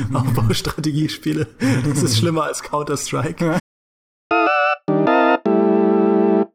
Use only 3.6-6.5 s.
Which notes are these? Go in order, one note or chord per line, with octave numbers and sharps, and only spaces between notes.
E4 A4 F5 D#6
D5 F#5 E6
D#3 G3 D4
C4 E4 A#4 D#5 F5 A5
G3 A3 E4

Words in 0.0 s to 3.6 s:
Aufbaustrategiespiele. Das ist schlimmer als Counter-Strike.